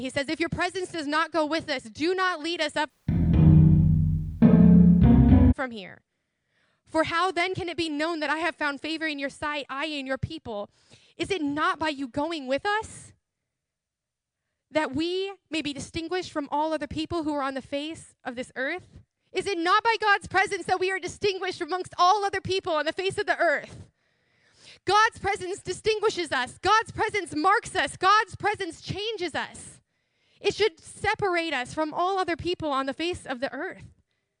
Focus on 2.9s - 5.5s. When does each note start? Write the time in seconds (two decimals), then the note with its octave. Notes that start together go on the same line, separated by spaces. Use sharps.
3.08 E1
3.33 F#1 D#2
4.42 D1 F3 G#3 A3
5.01 C2 C3 A#3
5.29 C2 F2 B3 C#4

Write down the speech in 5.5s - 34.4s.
from here. For how then can it be known that I have found favor in your sight, I and your people? Is it not by you going with us? That we may be distinguished from all other people who are on the face of this earth? Is it not by God's presence that we are distinguished amongst all other people on the face of the earth? God's presence distinguishes us. God's presence marks us. God's presence changes us. It should separate us from all other people on the face of the earth.